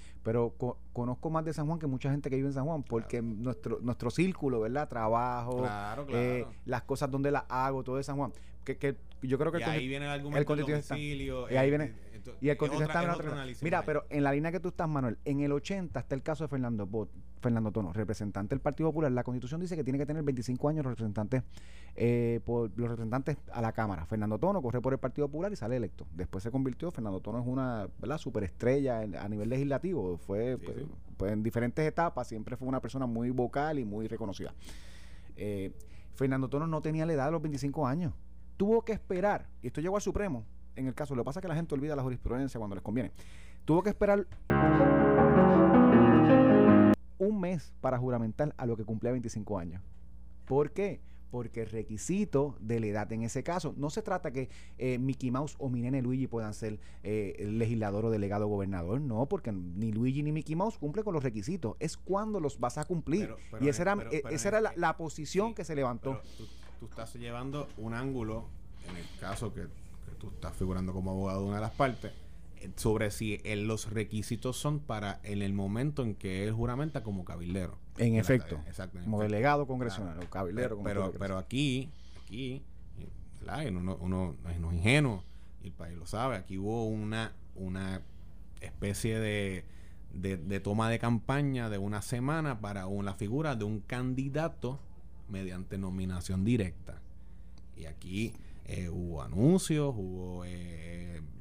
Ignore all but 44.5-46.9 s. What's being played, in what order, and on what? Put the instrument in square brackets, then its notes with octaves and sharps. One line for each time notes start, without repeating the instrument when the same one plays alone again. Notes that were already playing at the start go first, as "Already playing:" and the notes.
Already playing: [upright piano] C#2
D#3
C#4
G#3
D#2
F#3
E4
B3
A#2
D#3
C4
G#3
G#2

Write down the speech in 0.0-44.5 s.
pero conozco más de San Juan que mucha gente que vive en San Juan, porque nuestro, nuestro círculo, ¿verdad? Trabajo, eh, las cosas donde las hago, todo de San Juan. Que, que yo creo que y ahí viene el argumento el domicilio, y ahí viene y el está en otra, Mira, pero en la línea que tú estás, Manuel, en el 80 está el caso de Fernando Bot, Fernando Tono, representante del Partido Popular. La Constitución dice que tiene que tener 25 años representantes eh, por los representantes a la Cámara. Fernando Tono corre por el Partido Popular y sale electo. Después se convirtió, Fernando Tono es una, ¿verdad? superestrella a nivel legislativo. Fue pues, pues, en diferentes etapas, siempre fue una persona muy vocal y muy reconocida. Eh, Fernando Tono no tenía la edad de los 25 años tuvo que esperar, y esto llegó al Supremo, en el caso, lo que pasa es que la gente olvida la jurisprudencia cuando les conviene, tuvo que esperar